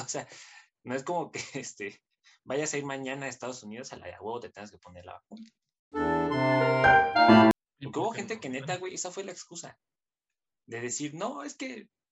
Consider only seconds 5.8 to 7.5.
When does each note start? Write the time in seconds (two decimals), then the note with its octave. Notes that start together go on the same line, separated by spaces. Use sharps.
5.94 E2 D4 A4
6.31 C3 C6
6.61 A#4
6.84 G5 G6
7.15 A#2 D#4 F5
7.28 A2 G4 A5 B5